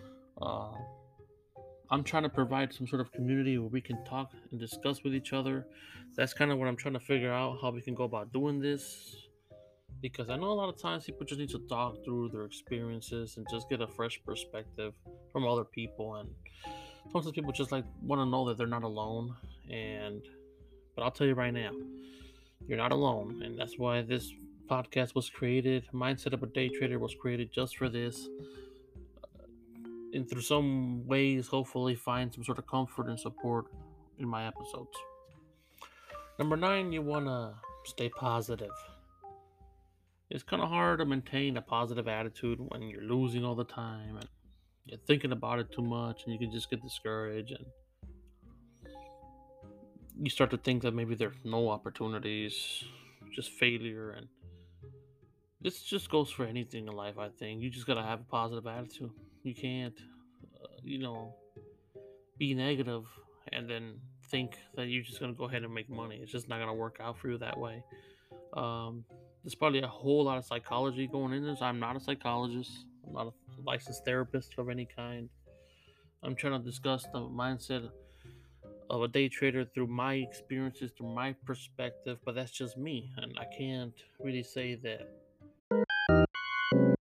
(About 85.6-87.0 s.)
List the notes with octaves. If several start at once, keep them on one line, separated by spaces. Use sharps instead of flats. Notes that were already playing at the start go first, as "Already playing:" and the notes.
G#3 A#4 B4
G#5 G6
E2 E3 D#4 G4 D#5 F6
C6 C#6 F#6
C3 F#3 G#3 C4 C#4 B4